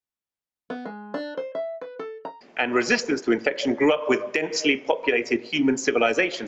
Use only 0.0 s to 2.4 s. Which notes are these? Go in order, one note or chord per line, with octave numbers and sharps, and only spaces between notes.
B3
G#3
D4
C5
E5
B4
A4
A#5